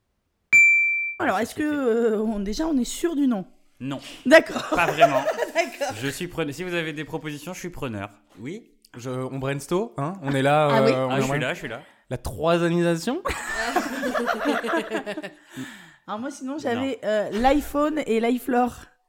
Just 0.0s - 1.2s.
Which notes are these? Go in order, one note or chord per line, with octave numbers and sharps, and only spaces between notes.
D7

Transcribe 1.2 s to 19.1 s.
Alors est-ce que euh, on- déjà on est sûr du nom? Non, D'accord. pas vraiment. D'accord. Je suis preneur. Si vous avez des propositions, je suis preneur. Oui Je, on brainstorm, hein On est là. Ah oui. euh, on Ah, est je suis là, je suis là. La troisièmisation Alors moi sinon j'avais euh, l'iPhone et l'iFlore.